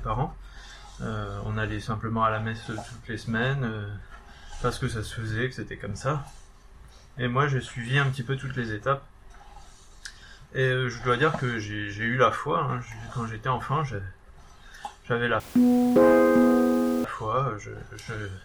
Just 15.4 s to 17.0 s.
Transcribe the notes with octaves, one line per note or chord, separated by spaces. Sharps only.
B3
E4 G#4 C5
B3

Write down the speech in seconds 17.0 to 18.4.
foi. Je,